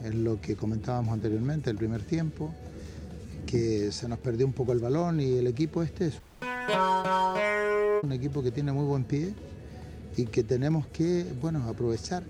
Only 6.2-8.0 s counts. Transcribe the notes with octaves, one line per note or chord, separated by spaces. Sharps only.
B3
G#3
F#3
F#3
G#3